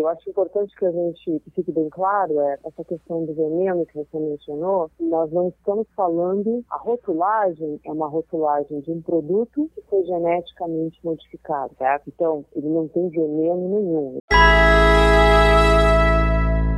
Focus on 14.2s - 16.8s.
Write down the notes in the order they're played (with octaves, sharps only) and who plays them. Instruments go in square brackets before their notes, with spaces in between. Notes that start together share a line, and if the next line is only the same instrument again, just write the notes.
[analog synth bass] A1 [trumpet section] E4 E5 [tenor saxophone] G#4 [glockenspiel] B5 G#6 B6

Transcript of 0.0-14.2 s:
Eu acho importante que a gente que fique bem claro é essa questão do veneno que você mencionou. Nós não estamos falando a rotulagem é uma rotulagem de um produto que foi geneticamente modificado, certo? Então, ele não tem veneno nenhum.